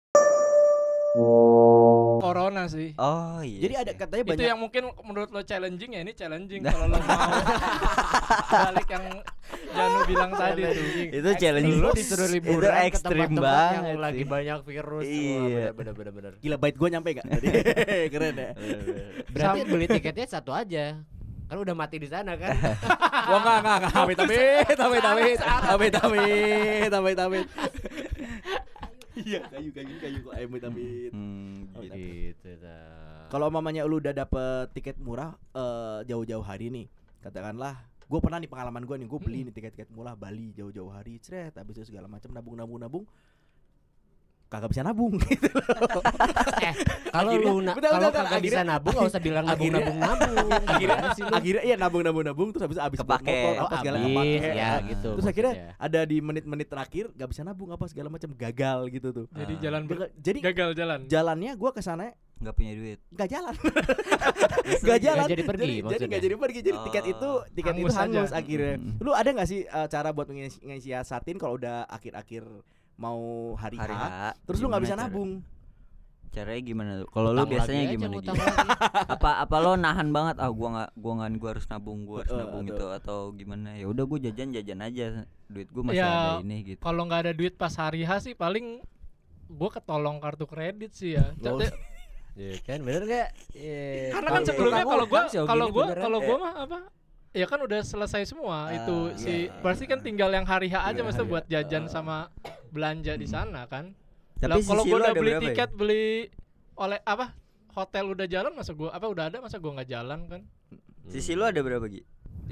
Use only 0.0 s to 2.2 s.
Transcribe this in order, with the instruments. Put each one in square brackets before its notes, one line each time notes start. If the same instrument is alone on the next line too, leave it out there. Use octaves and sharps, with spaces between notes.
[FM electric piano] D5
[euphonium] A#2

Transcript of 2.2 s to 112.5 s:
corona sih. Oh iya. Jadi ada katanya itu banyak yang mungkin menurut lo challenging ya ini challenging kalau lo mau balik yang Janu bilang tadi tuh. Itu challenge Lu disuruh liburan itu ke ekstrim tempat-tempat banget yang lagi banyak virus. Iya. bener bener bener gila bait gue nyampe gak tadi? Keren ya. Berarti beli tiketnya satu aja. Kan udah mati di sana kan? Wah enggak enggak enggak amit amit amit amit amit amit amit amit. Iya kayu kayu kayu kok amit amit. Hmm, gitu. Gitu. Kalau mamanya lu udah dapet tiket murah eh, jauh-jauh hari nih, katakanlah gue pernah nih pengalaman gue nih gue beli nih tiket-tiket murah Bali jauh-jauh hari, cret, habis itu segala macam nabung nabung nabung kagak bisa nabung gitu loh. Eh, kalau lu na- kalau kagak bisa nabung enggak usah bilang nabung akhirnya- nabung nabung. akhirnya akhirnya iya nabung nabung nabung terus habis habis Kepake. motor Oh, apa segala habis, kepake. ya, Nah, gitu terus akhirnya ada di menit-menit terakhir gak bisa nabung apa segala macam gagal gitu tuh jadi Ah. jalan ber- jadi gagal jalan jalannya gue ke sana Nggak punya duit. nggak jalan nggak jalan Nggak jadi pergi jadi, jadi maksudnya. nggak jadi pergi jadi tiket Oh. itu tiket Hangus itu hangus aja. akhirnya Hmm. lu ada nggak sih uh, cara buat mengisi- ngisiasatin kalau udah akhir-akhir mau hari, Hari H, H, terus lu nggak bisa cara- nabung Caranya gimana tuh? Kalau lu biasanya gimana gitu? apa apa lo nahan banget ah gua nggak gua nggak gua harus nabung gua harus Eh, nabung atau- gitu atau gimana ya udah gua jajan jajan aja duit gua masih ya ada ini gitu kalau nggak ada duit pas hari H sih paling gue ketolong kartu kredit sih ya. Jadi- Iya kan bener gak? Iya. karena kan sebelumnya kalau oh, kalau beneran. kalau gue mah apa ya kan udah selesai semua Ah, itu si iya. berarti kan tinggal yang hari H aja Iya, maksudnya hari buat jajan Ah. sama belanja di sana kan Tapi kalau gue udah beli berapa ya? tiket beli oleh apa hotel udah jalan masa gue apa udah ada masa gue nggak jalan kan sisi lu ada berapa Gi?